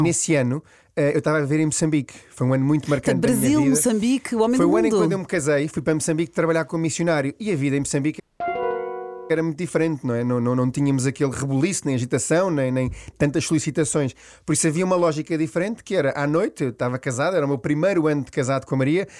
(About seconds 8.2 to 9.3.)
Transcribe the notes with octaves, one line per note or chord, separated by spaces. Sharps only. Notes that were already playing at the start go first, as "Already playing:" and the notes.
F5
F#4
B4
A#4
F#5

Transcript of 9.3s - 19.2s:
era muito diferente, não é? Não, não, não tínhamos aquele rebuliço, nem agitação, nem, nem tantas solicitações. Por isso havia uma lógica diferente, que era à noite, eu estava casado, era o meu primeiro ano de casado com a Maria.